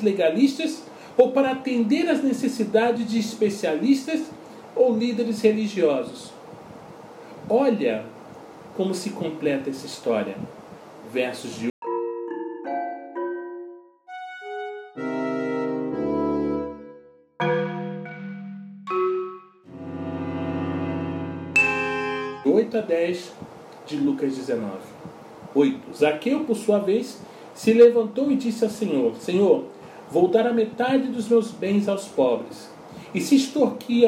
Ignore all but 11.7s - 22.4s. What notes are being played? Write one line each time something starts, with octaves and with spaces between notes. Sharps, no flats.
F4 A#4 A#5
D#4 E4
C#4 C#5 F5 G#5
F4 C#5
F#5
G#4
C3 D#3 A#4 E5
D2 E4 B4
B4
D#3 G3 F4 B4
G3
F#4 C#6
F#2 C3 E3
C4 G#4 E7